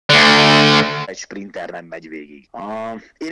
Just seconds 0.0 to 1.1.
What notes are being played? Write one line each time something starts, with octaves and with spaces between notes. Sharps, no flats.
D2 D3